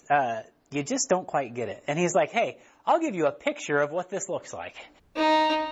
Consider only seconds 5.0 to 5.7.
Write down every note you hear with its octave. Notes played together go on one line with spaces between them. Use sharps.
D#4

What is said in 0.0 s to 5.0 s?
uh, you just don't quite get it. And he's like, hey, I'll give you a picture of what this looks like.